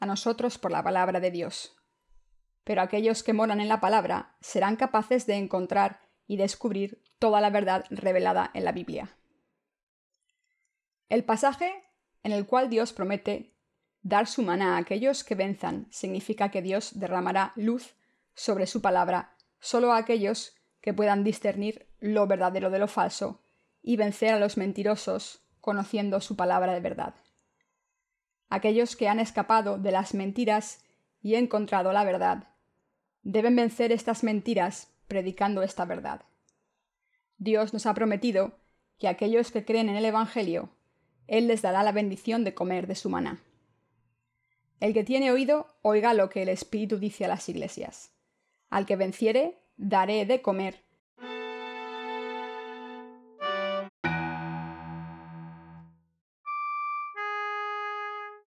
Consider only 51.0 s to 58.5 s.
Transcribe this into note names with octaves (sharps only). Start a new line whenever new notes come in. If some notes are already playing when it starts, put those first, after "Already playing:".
B3 A4 A5
G3 F#4 D5
E2 G#5 F#6 A#6 D7
D6
G#4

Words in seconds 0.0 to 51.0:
a nosotros por la palabra de Dios pero aquellos que moran en la palabra serán capaces de encontrar y descubrir toda la verdad revelada en la Biblia. El pasaje en el cual Dios promete dar su maná a aquellos que venzan significa que Dios derramará luz sobre su palabra solo a aquellos que puedan discernir lo verdadero de lo falso y vencer a los mentirosos conociendo su palabra de verdad. Aquellos que han escapado de las mentiras y encontrado la verdad deben vencer estas mentiras predicando esta verdad. Dios nos ha prometido que aquellos que creen en el Evangelio, Él les dará la bendición de comer de su maná. El que tiene oído, oiga lo que el Espíritu dice a las iglesias. Al que venciere, daré de comer